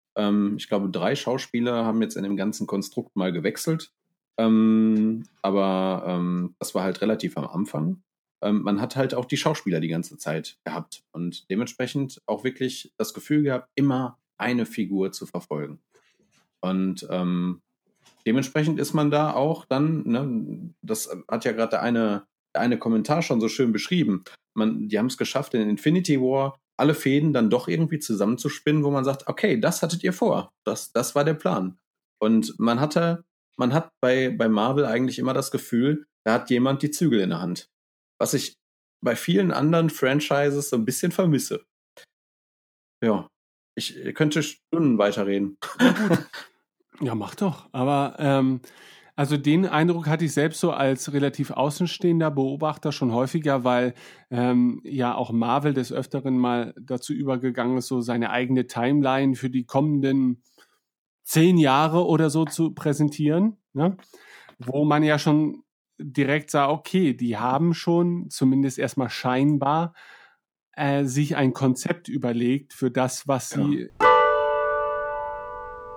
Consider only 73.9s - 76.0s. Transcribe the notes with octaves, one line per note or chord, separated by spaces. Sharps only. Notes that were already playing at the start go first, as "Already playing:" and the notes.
A4 B4 D5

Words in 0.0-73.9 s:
Ähm, ich glaube, drei Schauspieler haben jetzt in dem ganzen Konstrukt mal gewechselt. Ähm, aber ähm, das war halt relativ am Anfang ähm, man hat halt auch die Schauspieler die ganze Zeit gehabt und dementsprechend auch wirklich das Gefühl gehabt, immer eine Figur zu verfolgen. Und ähm, dementsprechend ist man da auch dann, ne, das hat ja gerade der eine, der eine Kommentar schon so schön beschrieben. Man, die haben es geschafft, in Infinity War alle Fäden dann doch irgendwie zusammenzuspinnen, wo man sagt, okay, das hattet ihr vor. Das, das war der Plan. Und man hatte, man hat bei, bei Marvel eigentlich immer das Gefühl, da hat jemand die Zügel in der Hand. Was ich bei vielen anderen Franchises so ein bisschen vermisse. Ja, ich könnte Stunden weiterreden. Ja, mach doch. Aber ähm, also den Eindruck hatte ich selbst so als relativ außenstehender Beobachter schon häufiger, weil ähm, ja auch Marvel des Öfteren mal dazu übergegangen ist, so seine eigene Timeline für die kommenden zehn Jahre oder so zu präsentieren, ne? wo man ja schon direkt sah, okay, die haben schon zumindest erstmal scheinbar äh, sich ein Konzept überlegt für das, was sie ja.